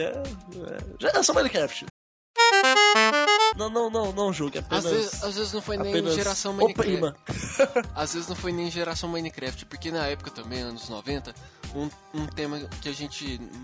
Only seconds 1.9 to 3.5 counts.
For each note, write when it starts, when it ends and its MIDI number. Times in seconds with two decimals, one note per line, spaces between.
2.38 2.49 70
2.52 2.62 67
2.63 2.75 60
2.75 2.93 68
2.95 3.09 57
3.11 3.24 62
3.27 3.34 68
3.38 3.49 69